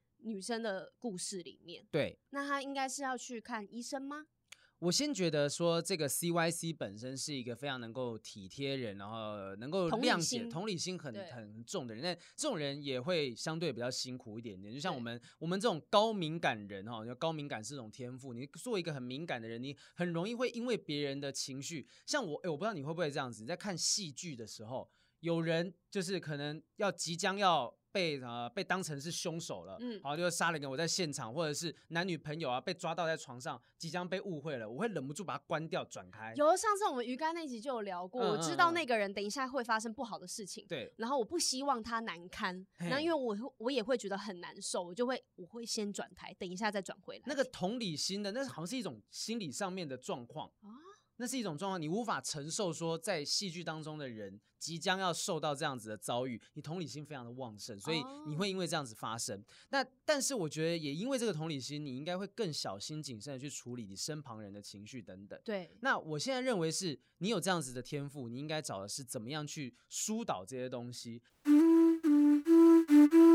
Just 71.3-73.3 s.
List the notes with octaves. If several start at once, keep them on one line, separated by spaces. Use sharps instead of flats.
D4
E4
E4
D4
E4
D4
E4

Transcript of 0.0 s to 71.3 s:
女生的故事里面。对，那他应该是要去看医生吗？我先觉得说，这个 CYC 本身是一个非常能够体贴人，然后能够谅解、同理心很很重的人。那这种人也会相对比较辛苦一点点。就像我们我们这种高敏感人哈，就高敏感是一种天赋。你作为一个很敏感的人，你很容易会因为别人的情绪，像我，哎，我不知道你会不会这样子。你在看戏剧的时候，有人就是可能要即将要。被呃被当成是凶手了，嗯，好，就杀了一个人，我在现场，或者是男女朋友啊被抓到在床上，即将被误会了，我会忍不住把它关掉转开。有上次我们鱼竿那集就有聊过，嗯、我知道那个人等一下会发生不好的事情，对、嗯，然后我不希望他难堪，然后因为我我也会觉得很难受，我就会我会先转台，等一下再转回来。那个同理心的，那好像是一种心理上面的状况啊。那是一种状况，你无法承受说在戏剧当中的人即将要受到这样子的遭遇，你同理心非常的旺盛，所以你会因为这样子发生。那但是我觉得也因为这个同理心，你应该会更小心谨慎的去处理你身旁人的情绪等等。对。那我现在认为是你有这样子的天赋，你应该找的是怎么样去疏导这些东西。